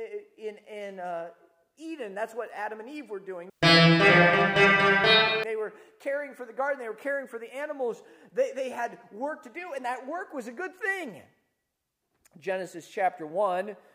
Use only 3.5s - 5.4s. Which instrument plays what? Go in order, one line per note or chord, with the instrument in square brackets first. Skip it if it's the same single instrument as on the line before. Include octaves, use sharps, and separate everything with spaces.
[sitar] E3
G3
F3
G3
G3
G3
A3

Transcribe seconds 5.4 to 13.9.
They were caring for the garden, they were caring for the animals. They, they had work to do, and that work was a good thing. Genesis chapter 1,